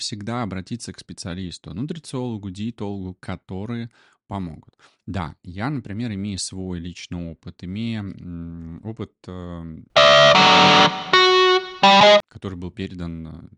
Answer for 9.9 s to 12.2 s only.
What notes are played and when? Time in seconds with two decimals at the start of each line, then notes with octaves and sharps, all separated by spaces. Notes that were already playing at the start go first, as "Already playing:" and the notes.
9.97 D5 E5
10.35 D3 F#3
11.13 F#4
11.83 G3
12.01 G#3 D#5